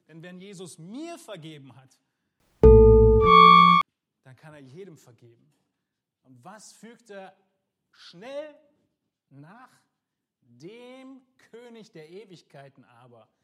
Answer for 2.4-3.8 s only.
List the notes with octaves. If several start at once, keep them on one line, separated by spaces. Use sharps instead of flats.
A#1 A2 A4
F3 C#6 D6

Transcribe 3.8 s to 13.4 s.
dann kann er jedem vergeben. Und was fügt er schnell nach? Dem König der Ewigkeiten aber,